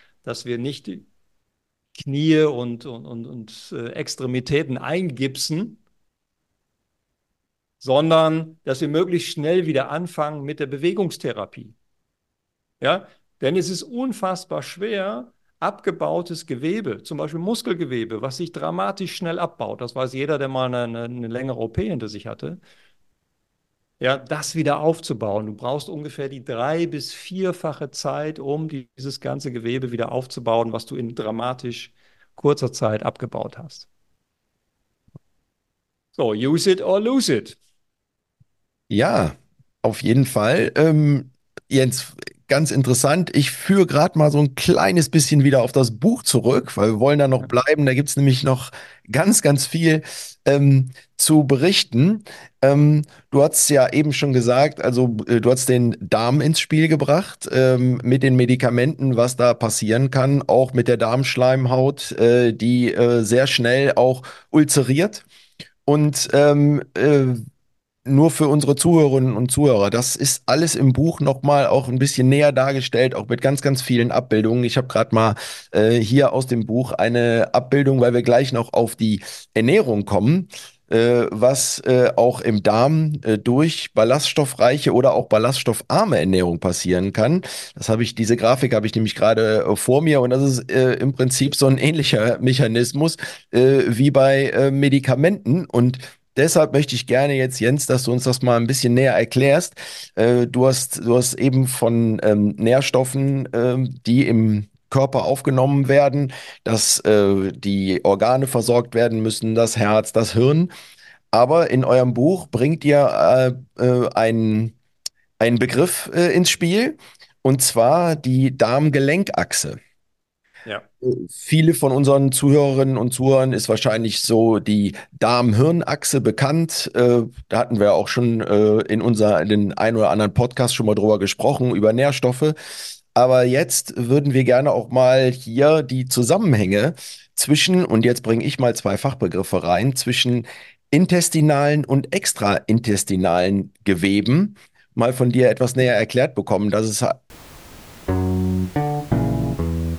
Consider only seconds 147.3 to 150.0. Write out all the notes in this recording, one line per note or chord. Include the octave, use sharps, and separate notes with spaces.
F#2 F#3
D3
A#1 A#2 C#3 E3
E2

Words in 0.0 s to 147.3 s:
dass wir nicht Knie und, und, und, und äh, Extremitäten eingipsen, sondern dass wir möglichst schnell wieder anfangen mit der Bewegungstherapie. Ja, denn es ist unfassbar schwer, abgebautes Gewebe, zum Beispiel Muskelgewebe, was sich dramatisch schnell abbaut. Das weiß jeder, der mal eine, eine längere OP hinter sich hatte. Ja, das wieder aufzubauen. Du brauchst ungefähr die drei- bis vierfache Zeit, um dieses ganze Gewebe wieder aufzubauen, was du in dramatisch kurzer Zeit abgebaut hast. So, use it or lose it. Ja, auf jeden Fall. Ähm, Jens, ganz interessant. Ich führe gerade mal so ein kleines bisschen wieder auf das Buch zurück, weil wir wollen da noch bleiben. Da gibt es nämlich noch ganz, ganz viel ähm, zu berichten. Ähm, du hast ja eben schon gesagt, also äh, du hast den Darm ins Spiel gebracht ähm, mit den Medikamenten, was da passieren kann, auch mit der Darmschleimhaut, äh, die äh, sehr schnell auch ulzeriert. Und ähm, äh, nur für unsere Zuhörerinnen und Zuhörer. Das ist alles im Buch nochmal auch ein bisschen näher dargestellt, auch mit ganz, ganz vielen Abbildungen. Ich habe gerade mal äh, hier aus dem Buch eine Abbildung, weil wir gleich noch auf die Ernährung kommen, äh, was äh, auch im Darm äh, durch ballaststoffreiche oder auch ballaststoffarme Ernährung passieren kann. Das habe ich, diese Grafik habe ich nämlich gerade äh, vor mir und das ist äh, im Prinzip so ein ähnlicher Mechanismus wie bei Medikamenten und Deshalb möchte ich gerne jetzt, Jens, dass du uns das mal ein bisschen näher erklärst. Äh, du, hast, du hast eben von ähm, Nährstoffen, ähm, die im Körper aufgenommen werden, dass äh, die Organe versorgt werden müssen, das Herz, das Hirn. Aber in eurem Buch bringt ihr äh, äh, einen, einen Begriff äh, ins Spiel, und zwar die Darmgelenkachse. Ja. Viele von unseren Zuhörerinnen und Zuhörern ist wahrscheinlich so die Darm-Hirn-Achse bekannt. Äh, da hatten wir auch schon äh, in unser, in den ein oder anderen Podcast schon mal drüber gesprochen, über Nährstoffe. Aber jetzt würden wir gerne auch mal hier die Zusammenhänge zwischen, und jetzt bringe ich mal zwei Fachbegriffe rein, zwischen intestinalen und extraintestinalen Geweben mal von dir etwas näher erklärt bekommen. Das, ist,